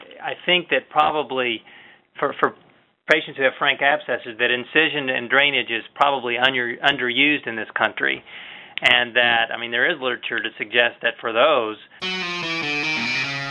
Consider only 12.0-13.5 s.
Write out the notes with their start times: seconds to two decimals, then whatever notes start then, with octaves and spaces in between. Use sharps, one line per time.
12.02 F#3
12.22 F3
12.43 E3
12.63 D3
12.83 D#3
12.96 A#2
13.06 B2
13.15 C3
13.24 C#3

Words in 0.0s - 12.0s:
I think that probably for for patients who have frank abscesses that incision and drainage is probably under, underused in this country and that I mean there is literature to suggest that for those